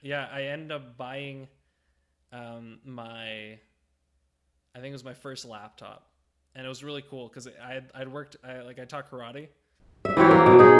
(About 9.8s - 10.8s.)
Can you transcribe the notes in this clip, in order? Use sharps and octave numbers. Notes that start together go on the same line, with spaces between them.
E5
E3 C4 F#4 C#5
A#3
B2
D#4 G#4